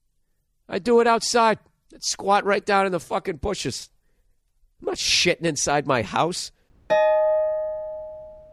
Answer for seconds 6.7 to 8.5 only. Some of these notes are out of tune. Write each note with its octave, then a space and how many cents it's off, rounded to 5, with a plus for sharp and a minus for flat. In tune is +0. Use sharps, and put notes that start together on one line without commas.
D#5 +0 A5 -45